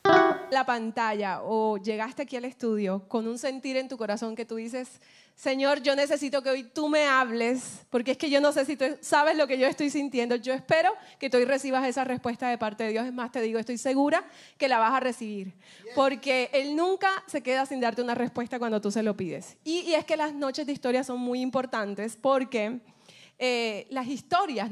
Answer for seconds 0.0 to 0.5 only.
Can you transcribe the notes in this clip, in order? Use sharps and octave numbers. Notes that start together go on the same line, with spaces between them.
E4 F#4 G4 F#5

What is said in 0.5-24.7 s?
la pantalla o llegaste aquí al estudio con un sentir en tu corazón que tú dices, Señor, yo necesito que hoy tú me hables, porque es que yo no sé si tú sabes lo que yo estoy sintiendo. Yo espero que tú hoy recibas esa respuesta de parte de Dios. Es más, te digo, estoy segura que la vas a recibir, porque Él nunca se queda sin darte una respuesta cuando tú se lo pides. Y, y es que las noches de historia son muy importantes porque eh, las historias